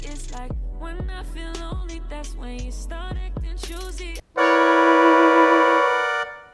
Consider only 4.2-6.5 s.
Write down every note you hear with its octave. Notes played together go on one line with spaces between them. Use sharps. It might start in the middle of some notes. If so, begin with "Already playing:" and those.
E4 A#4 B4 C#5 D5 F#5